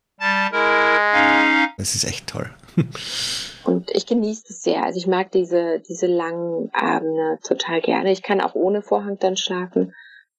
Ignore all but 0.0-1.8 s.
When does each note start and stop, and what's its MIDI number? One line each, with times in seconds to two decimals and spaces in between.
0.20 0.47 55
0.20 0.47 81
0.20 0.47 93
0.52 1.58 56
0.52 0.96 64
0.52 0.96 70
1.13 1.64 61
1.13 1.64 63
1.13 1.64 77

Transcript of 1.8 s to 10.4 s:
Es ist echt toll. und ich genieße es sehr. Also ich mag diese, diese langen Abende total gerne. Ich kann auch ohne Vorhang dann schlafen,